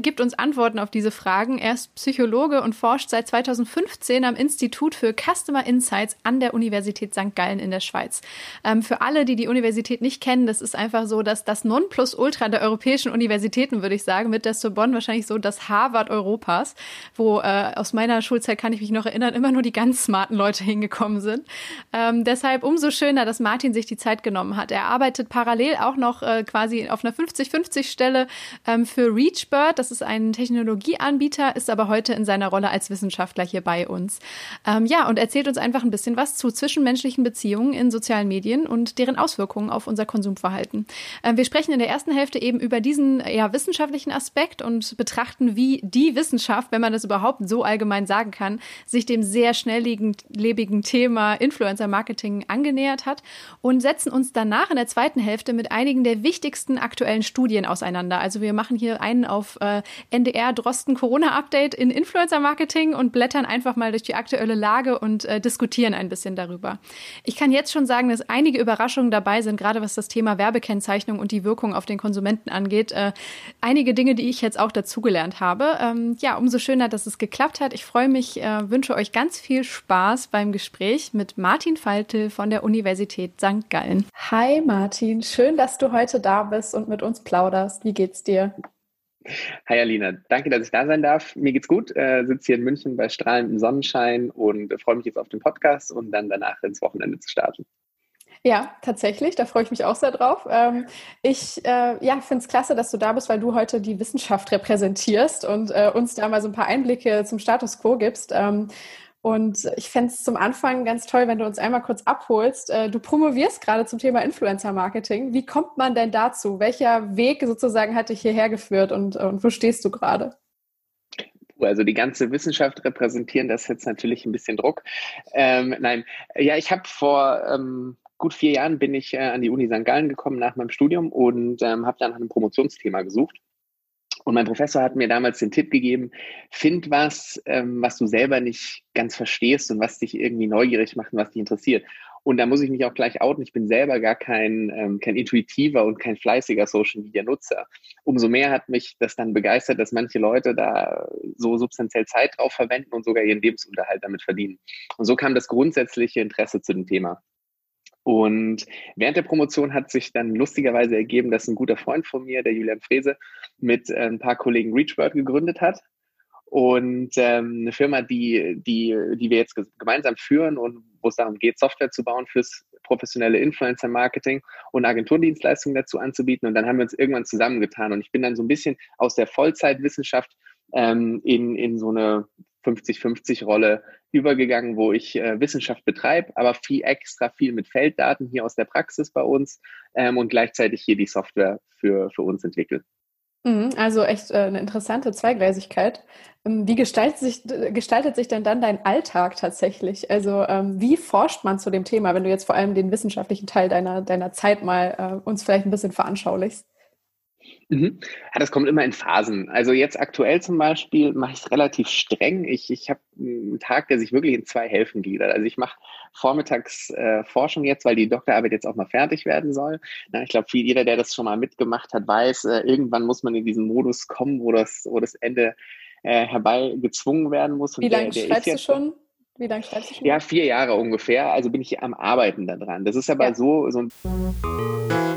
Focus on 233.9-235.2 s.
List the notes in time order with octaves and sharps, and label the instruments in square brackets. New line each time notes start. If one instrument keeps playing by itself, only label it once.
[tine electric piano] A#1 [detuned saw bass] F#3
[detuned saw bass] E2 [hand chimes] G#4 [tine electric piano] C6 D6 D#6
[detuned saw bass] A#2 [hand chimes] A4
[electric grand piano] E3 E4 [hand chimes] F#4 C5 [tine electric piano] F5 G#5 F#6